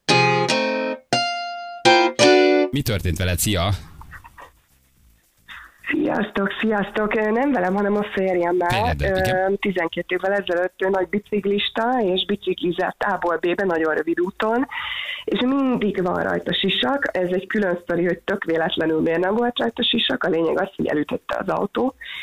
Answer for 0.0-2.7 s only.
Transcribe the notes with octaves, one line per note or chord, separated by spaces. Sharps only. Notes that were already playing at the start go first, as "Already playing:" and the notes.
C3 F3 G#4
A3 C4 D#4
F5
A#3 E4 F4 C5 G5
D4 F#4 A4 B4 D5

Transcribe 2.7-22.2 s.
Mi történt veled? Szia! Sziasztok, sziasztok! Nem velem, hanem a férjemmel. Ö, 12 évvel ezelőtt ő nagy biciklista, és biciklizett A-ból B-be nagyon rövid úton, és mindig van rajta sisak. Ez egy külön sztori, hogy tök véletlenül miért nem volt rajta sisak. A lényeg az, hogy elütötte az autó,